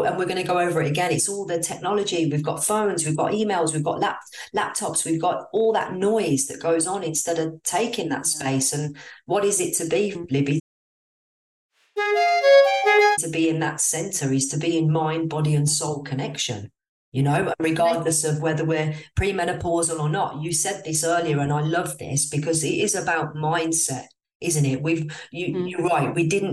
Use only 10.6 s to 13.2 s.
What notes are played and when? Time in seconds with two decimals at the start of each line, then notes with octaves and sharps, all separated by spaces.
11.97 G#4
12.15 F5
12.42 C#5
12.65 G5
12.85 G#4
13.00 G#5